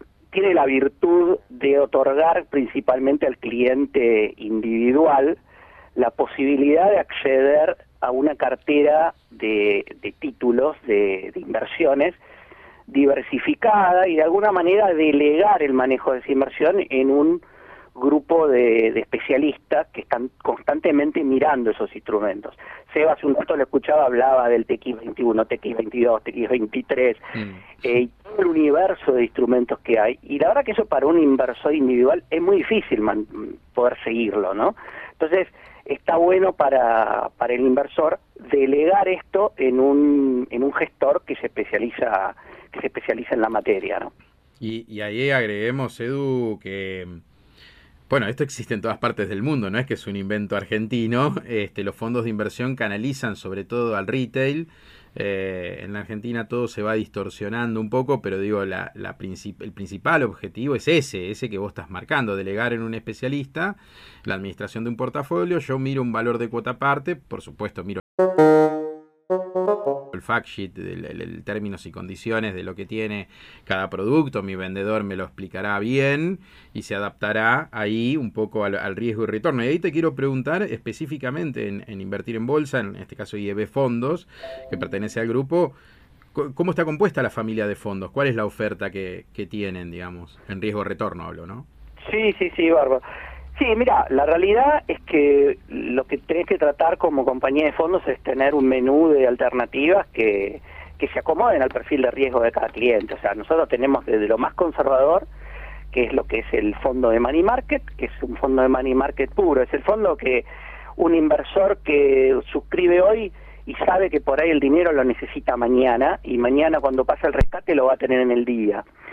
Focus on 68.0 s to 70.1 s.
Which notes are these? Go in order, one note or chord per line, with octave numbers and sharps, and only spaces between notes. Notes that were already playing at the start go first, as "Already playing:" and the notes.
F#3
D#3
F#3
F#3
G#3
C#3